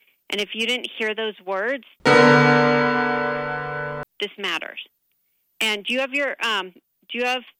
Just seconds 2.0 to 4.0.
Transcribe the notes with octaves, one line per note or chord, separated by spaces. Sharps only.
D3 B3 A#4